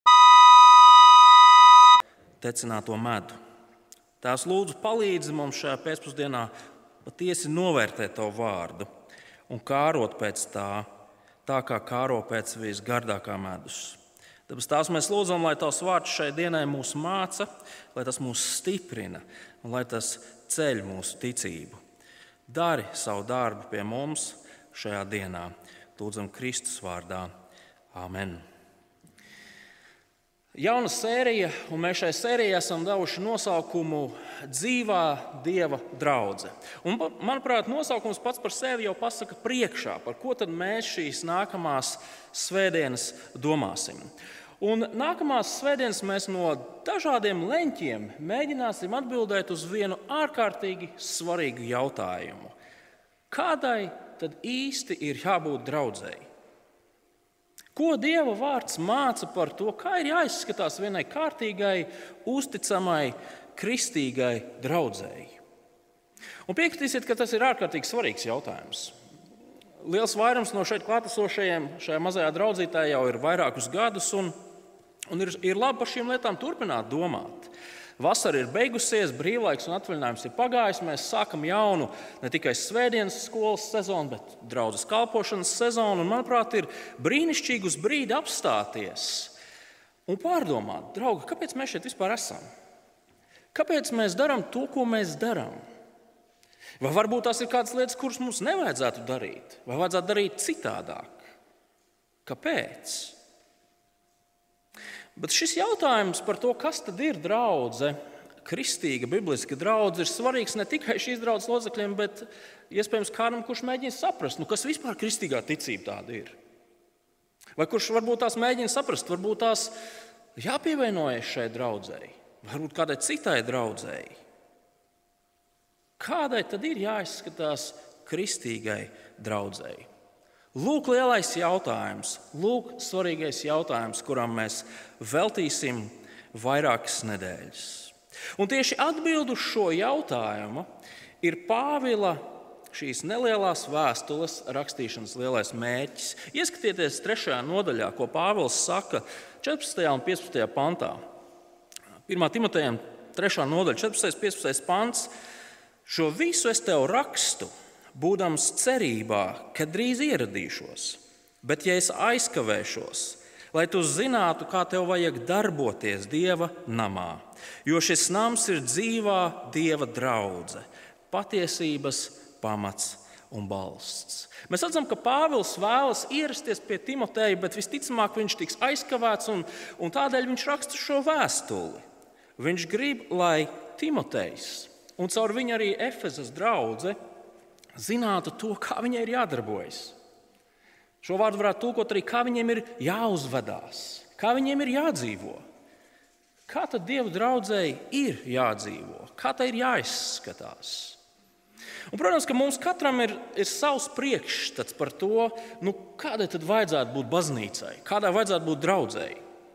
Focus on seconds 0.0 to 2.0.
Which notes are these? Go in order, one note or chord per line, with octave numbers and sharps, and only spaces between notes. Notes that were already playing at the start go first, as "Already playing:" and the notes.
B5 D#6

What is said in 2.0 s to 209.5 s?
tecināto medu. Tās lūdzu palīdzi mums šajā pēcpusdienā patiesi novērtēt Tavu vārdu un kārot pēc tā tā kā kāro pēc visgardākā medus. Tāpēc tās mēs lūdzam, lai Tavs vārds šai dienai mūs māca, lai tas mūs stiprina un lai tas ceļ mūsu ticību. Dari savu darbu pie mums šajā dienā. Lūdzam Kristus vārdā. Amen! Jauna sērija, un mēs šai sērijai esam devuši nosaukumu Dzīvā Dieva draudzene. Manuprāt, nosaukums pats par sevi jau pasaka priekšā, par ko tad mēs šīs nākamās svētdienas domāsim. Un nākamās svētdienas mēs no dažādiem leņķiem mēģināsim atbildēt uz vienu ārkārtīgi svarīgu jautājumu. Kādai tad īsti ir jābūt draudzēji? Ko Dieva vārds māca par to, kā ir jāizskatās vienai kārtīgai, uzticamai, kristīgai draudzēji? Un piekritīsiet, ka tas ir ārkārtīgi svarīgs jautājums. Liels vairums no šeit klātesošajiem šajā mazajā draudzītē jau ir vairākus gadus, un, un ir, ir labi par šīm lietām turpināt domāt. Vasara ir beigusies, brīvlaiks un atvaļinājums ir pagājis. Mēs sākam jaunu ne tikai svētdienas skolas sezonu, bet arī draudzes kalpošanas sezonu. Un, manuprāt, ir brīnišķīgi uz brīdi apstāties un pārdomāt, draugi, kāpēc mēs šeit vispār esam? Kāpēc mēs darām to, ko mēs darām? Vai varbūt tās ir kādas lietas, kuras mums nevajadzētu darīt, vai vajadzētu darīt citādāk? Kāpēc? Bet šis jautājums par to, kas tad ir draudzene, kristīga, bibliska draudzene, ir svarīgs ne tikai šīs draudzes locekļiem, bet iespējams kādam, kurš mēģina saprast, nu, kas vispār kristīgā ticība tāda ir. Vai kurš varbūt tās mēģina saprast, varbūt tās jāpievienojas šai draudzēji, varbūt kādai citai draudzēji. Kādai tad ir jāizskatās kristīgai draudzēji? Lūk, lielais jautājums, lūk, svarīgais jautājums, kuram mēs veltīsim vairākas nedēļas. Un tieši atbild uz šo jautājumu ir Pāvila šīs nelielās vēstules rakstīšanas lielais mērķis. Ieskatieties trešajā nodaļā, ko Pāvils saka 14. un 15. pantā. 1. Timotejam 3. nodaļa, 14. un 15. pants. Šo visu es tev rakstu būdams cerībā, ka drīz ieradīšos. Bet, ja es aizkavēšos, lai tu zinātu, kā tev vajag darboties Dieva namā, jo šis nams ir dzīvā Dieva draudzene, patiesības pamats un balsts. Mēs redzam, ka Pāvils vēlas ierasties pie Timoteja, bet visticamāk viņš tiks aizkavēts, un, un tādēļ viņš raksta šo vēstuli. Viņš grib, lai Timotejs un caur viņu arī Efezas draudzene zinātu to, kā viņai ir jādarbojas. Šo vārdu varētu tulkot arī, kā viņiem ir jāuzvedās, kā viņiem ir jādzīvo. Kā tad Dieva draudzēji ir jādzīvo, kā tai ir jāizskatās? Un, protams, ka mums katram ir, ir savs priekšstats par to, nu, kādai tad vajadzētu būt baznīcai, kādai vajadzētu būt draudzēji.